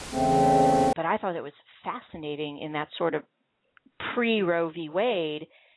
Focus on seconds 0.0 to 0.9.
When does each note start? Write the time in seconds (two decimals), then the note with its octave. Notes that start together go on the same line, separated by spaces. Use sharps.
0.11 E2 C#3 A3 C4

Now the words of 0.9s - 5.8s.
But I thought it was fascinating in that sort of pre Roe v. Wade